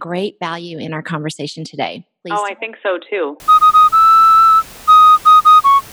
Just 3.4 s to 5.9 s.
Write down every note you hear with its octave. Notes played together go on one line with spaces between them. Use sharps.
D#6
D#6
D#6
E6
D#6
D#6
D#6
C#6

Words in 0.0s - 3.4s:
great value in our conversation today. Please Oh, I think so too.